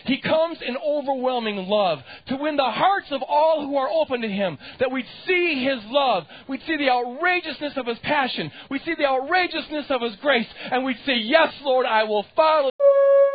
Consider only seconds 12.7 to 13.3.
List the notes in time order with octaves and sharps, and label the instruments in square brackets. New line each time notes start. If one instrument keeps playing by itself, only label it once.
[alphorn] C#5